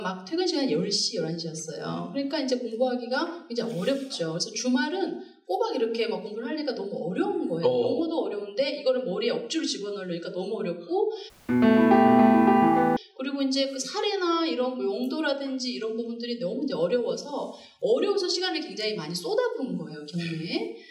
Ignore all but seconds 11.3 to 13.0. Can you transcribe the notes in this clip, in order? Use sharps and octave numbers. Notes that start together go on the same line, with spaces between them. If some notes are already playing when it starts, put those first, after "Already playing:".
B2
A3
E4
G4
B2
A3
E4
G4
E3
B3